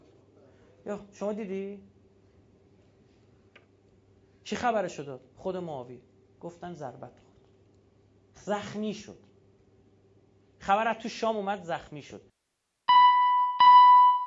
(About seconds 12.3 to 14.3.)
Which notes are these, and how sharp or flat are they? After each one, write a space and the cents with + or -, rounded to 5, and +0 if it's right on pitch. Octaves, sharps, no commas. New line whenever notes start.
B5 +5
B5 +5